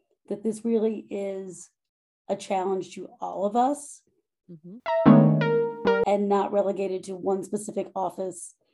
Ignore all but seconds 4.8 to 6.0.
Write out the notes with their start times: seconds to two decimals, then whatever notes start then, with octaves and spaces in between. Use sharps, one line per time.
4.86 E5 A#5
5.06 D#3 G#3 A3 B3 D4 C#5
5.41 A#4
5.85 G3 A#4